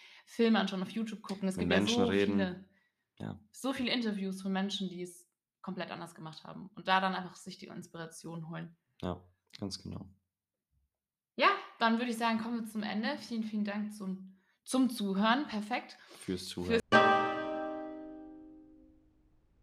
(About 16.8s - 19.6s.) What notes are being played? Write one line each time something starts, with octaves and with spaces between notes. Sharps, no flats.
C4 D#4 G4 D5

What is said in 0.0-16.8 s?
Filme anschauen, auf YouTube gucken. Es Mit gibt ja Menschen so reden. viele, Ja. so viele Interviews von Menschen, die es komplett anders gemacht haben. Und da dann einfach sich die Inspiration holen. Ja, ganz genau. Ja, dann würde ich sagen, kommen wir zum Ende. Vielen, vielen Dank zum, zum Zuhören. Perfekt. Fürs Zuhören.